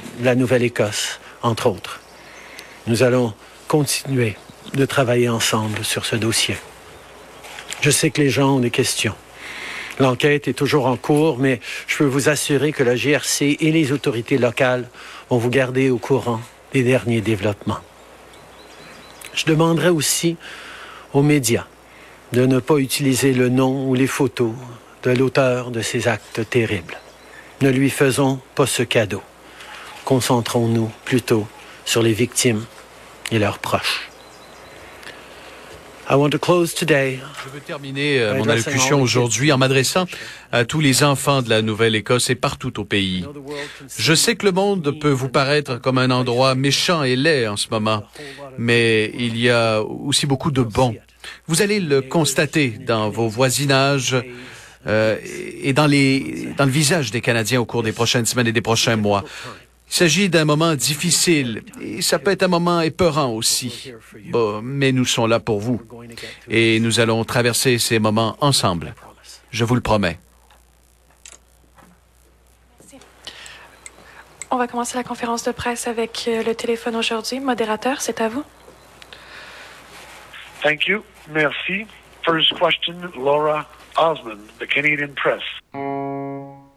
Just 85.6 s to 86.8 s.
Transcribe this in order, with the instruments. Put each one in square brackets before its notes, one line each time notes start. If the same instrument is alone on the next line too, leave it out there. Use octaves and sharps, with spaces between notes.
[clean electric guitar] C#3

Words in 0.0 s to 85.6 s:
de la Nouvelle-Écosse, entre autres. Nous allons continuer de travailler ensemble sur ce dossier. Je sais que les gens ont des questions. L'enquête est toujours en cours, mais je peux vous assurer que la GRC et les autorités locales vont vous garder au courant des derniers développements. Je demanderai aussi aux médias de ne pas utiliser le nom ou les photos de l'auteur de ces actes terribles. Ne lui faisons pas ce cadeau. Concentrons-nous plutôt sur les victimes et leurs proches. Je veux terminer euh, mon allocution aujourd'hui en m'adressant à tous les enfants de la Nouvelle-Écosse et partout au pays. Je sais que le monde peut vous paraître comme un endroit méchant et laid en ce moment, mais il y a aussi beaucoup de bons. Vous allez le constater dans vos voisinages euh, et dans, les, dans le visage des Canadiens au cours des prochaines semaines et des prochains mois. Il s'agit d'un moment difficile et ça peut être un moment épeurant aussi. Bon, mais nous sommes là pour vous et nous allons traverser ces moments ensemble. Je vous le promets. On va commencer la conférence de presse avec euh, le téléphone aujourd'hui. Modérateur, c'est à vous. Thank you. Merci. First question, Laura Osmond, the Canadian Press.